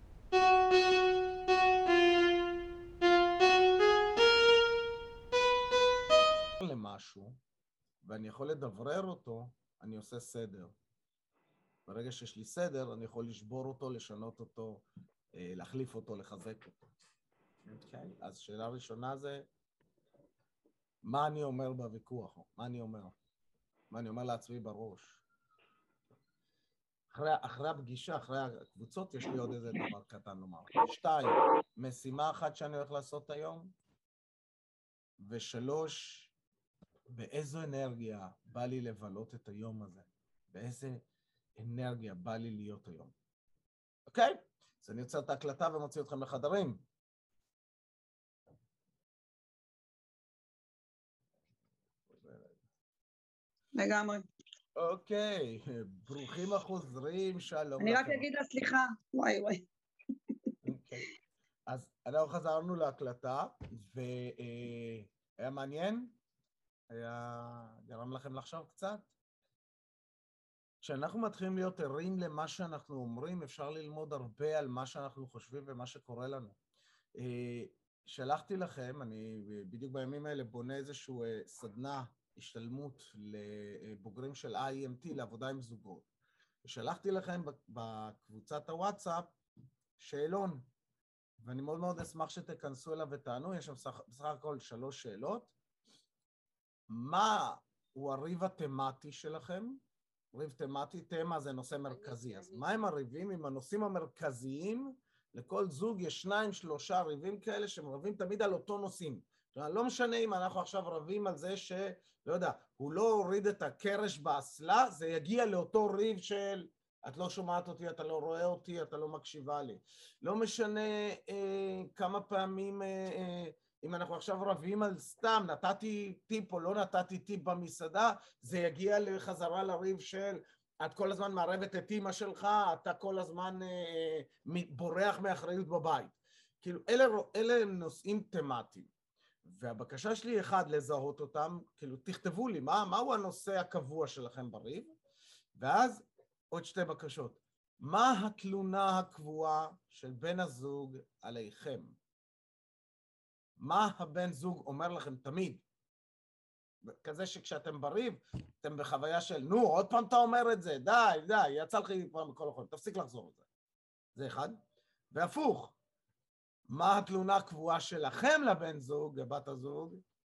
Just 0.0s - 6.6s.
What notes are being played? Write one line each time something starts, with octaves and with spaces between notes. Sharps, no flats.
F#4
F#4
F#4
F4
F4
F#4
G#4
A#4
B4
B4
D#5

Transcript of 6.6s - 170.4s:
למשהו ואני יכול לדברר אותו, אני עושה סדר. ברגע שיש לי סדר, אני יכול לשבור אותו, לשנות אותו, אה, להחליף אותו, לחזק אותו. אוקיי? Okay? אז שאלה ראשונה זה, מה אני אומר בוויכוח? מה אני אומר? מה אני אומר לעצמי בראש? אחרי, אחרי הפגישה, אחרי הקבוצות, יש לי עוד איזה דבר קטן לומר. שתיים, משימה אחת שאני הולך לעשות היום, ושלוש, באיזו אנרגיה בא לי לבלות את היום הזה? באיזה אנרגיה בא לי להיות היום? אוקיי? אז אני יוצר את ההקלטה ומוציא אתכם לחדרים. לגמרי. אוקיי, ברוכים החוזרים, שלום אני רק אגיד לה סליחה, וואי וואי. אוקיי. אז אנחנו חזרנו להקלטה, והיה מעניין? היה גרם לכם לחשוב קצת? כשאנחנו מתחילים להיות ערים למה שאנחנו אומרים, אפשר ללמוד הרבה על מה שאנחנו חושבים ומה שקורה לנו. אה, שלחתי לכם, אני בדיוק בימים האלה בונה איזושהי אה, סדנה, השתלמות לבוגרים של IEMT לעבודה עם זוגות. ושלחתי לכם בקבוצת הוואטסאפ שאלון ואני מאוד מאוד אשמח שתיכנסו אליו ותענו, יש שם בסך, בסך הכל שלוש שאלות. מה הוא הריב התמטי שלכם? ריב תמטי, תמה זה נושא מרכזי. אז מה הם הריבים עם הנושאים המרכזיים? לכל זוג יש שניים, שלושה ריבים כאלה שהם רבים תמיד על אותו נושאים. לא משנה אם אנחנו עכשיו רבים על זה ש... לא יודע, הוא לא הוריד את הקרש באסלה, זה יגיע לאותו ריב של את לא שומעת אותי, אתה לא רואה אותי, אתה לא מקשיבה לי. לא משנה אה, כמה פעמים, אה, אה, אם אנחנו עכשיו רבים על סתם, נתתי טיפ או לא נתתי טיפ במסעדה, זה יגיע לחזרה לריב של את כל הזמן מערבת את אימא שלך, אתה כל הזמן אה, בורח מאחריות בבית. כאילו, אלה, אלה נושאים תמטיים. והבקשה שלי אחד, לזהות אותם, כאילו, תכתבו לי, מה, מהו הנושא הקבוע שלכם בריב? ואז עוד שתי בקשות. מה התלונה הקבועה של בן הזוג עליכם? מה הבן זוג אומר לכם תמיד? כזה שכשאתם בריב, אתם בחוויה של נו, עוד פעם אתה אומר את זה, די, די, יצא לך פעם מכל החול, תפסיק לחזור על זה. זה אחד. והפוך, מה התלונה הקבועה שלכם לבן זוג, לבת הזוג,